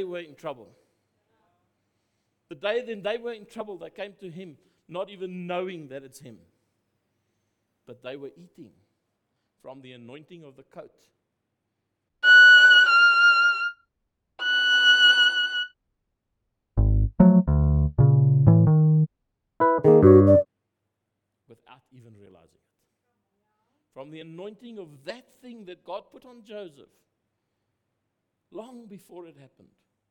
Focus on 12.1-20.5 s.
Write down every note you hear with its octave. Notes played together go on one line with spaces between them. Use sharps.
F#6
F6
F#6
G#1
F3 F#3 A3
D2
A#2 C#3
A2 E3
D#3
E4 B4
D#3 A#3 G#4
G2 F#4 C#5
D5